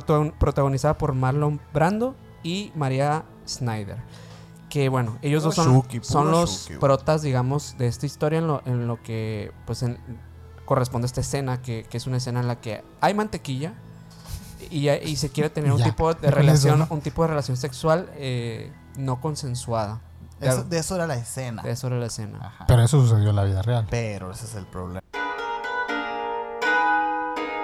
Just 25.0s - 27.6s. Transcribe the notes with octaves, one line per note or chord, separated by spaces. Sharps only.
A#3 D4 G#4 B4
A#4
B4
A#3 D4 G#4 A#4
A#3 D#4 G#4 B4
A#3 D#4 G#4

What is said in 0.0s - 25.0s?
protagonizada por Marlon Brando y María Snyder. Que bueno, ellos dos son, Shuki, puro son los Shuki, protas, digamos, de esta historia en lo, en lo que pues en- corresponde a esta escena, que, que es una escena en la que hay mantequilla y, y se quiere tener un Ya, tipo de relación, ¿no? un tipo de relación sexual eh, no consensuada. Eso- de eso era la escena. De eso era la escena. Ajá. Pero eso sucedió en la vida real. Pero ese es el problema.